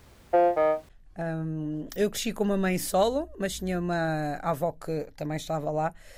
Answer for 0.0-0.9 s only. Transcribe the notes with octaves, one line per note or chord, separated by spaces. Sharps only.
F3
D#3